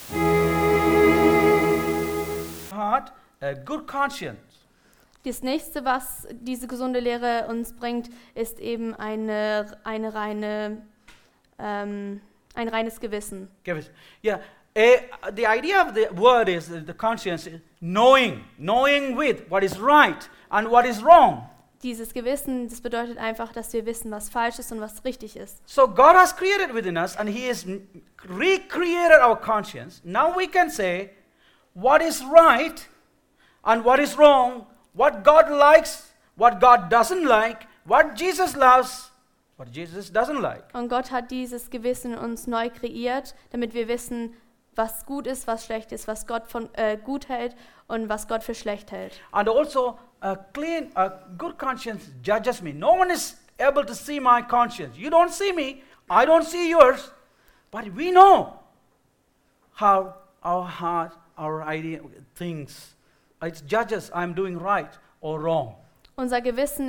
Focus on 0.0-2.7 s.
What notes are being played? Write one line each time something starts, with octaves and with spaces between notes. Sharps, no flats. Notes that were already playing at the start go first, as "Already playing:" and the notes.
D#2 E3 E4 G#4